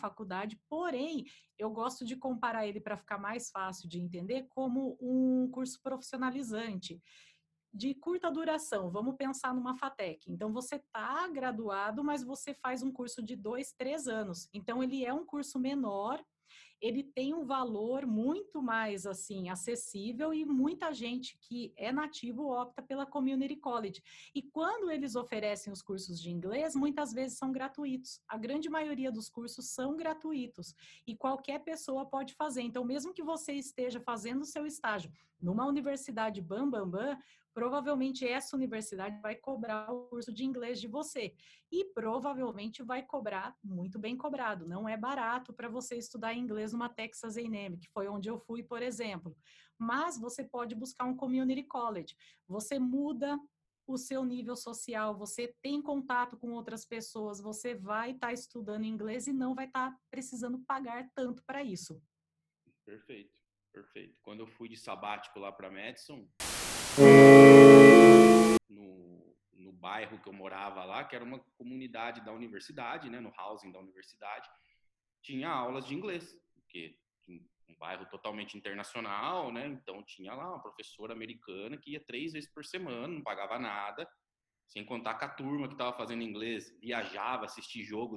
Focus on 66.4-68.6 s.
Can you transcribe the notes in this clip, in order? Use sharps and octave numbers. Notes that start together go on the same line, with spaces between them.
C#3 E3 A3
F4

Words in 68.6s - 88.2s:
no, no bairro que eu morava lá, que era uma comunidade da universidade, né, no housing da universidade, tinha aulas de inglês, porque um bairro totalmente internacional, né? Então tinha lá uma professora americana que ia três vezes por semana, não pagava nada, sem contar com a turma que estava fazendo inglês, viajava, assistir jogo